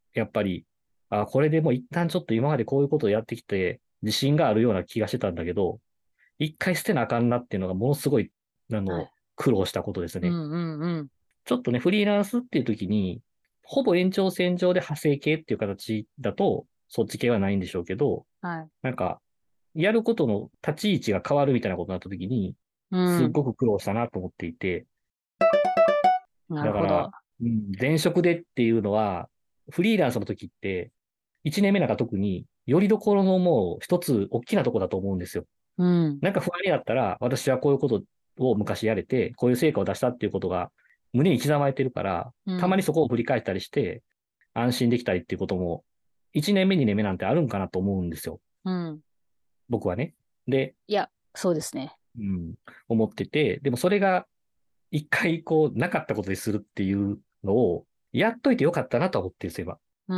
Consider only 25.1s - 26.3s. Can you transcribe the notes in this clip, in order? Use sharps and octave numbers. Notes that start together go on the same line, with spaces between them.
E5
D5
F#5
E5
D5
F#5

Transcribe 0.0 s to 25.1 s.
やっぱり、あ、これでもう一旦ちょっと今までこういうことをやってきて、自信があるような気がしてたんだけど、一回捨てなあかんなっていうのがものすごい、あの、はい苦労したことですね。うん。うん。うん。ちょっとね、フリーランスっていう時に、ほぼ延長線上で派生系っていう形だと、そっち系はないんでしょうけど、はい。なんか、やることの立ち位置が変わるみたいなことになった時に、うん。すっごく苦労したなと思っていて、